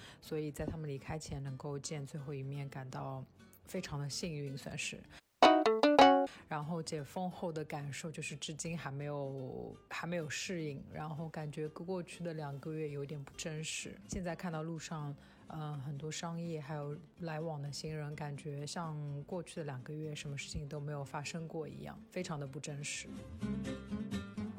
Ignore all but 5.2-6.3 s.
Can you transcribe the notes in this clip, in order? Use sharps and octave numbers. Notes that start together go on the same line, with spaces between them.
D#4 E4 F#4
A3
D4
C#4 F#4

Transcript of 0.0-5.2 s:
所以在他们离开前能够见最后一面，感到非常的幸运，算是。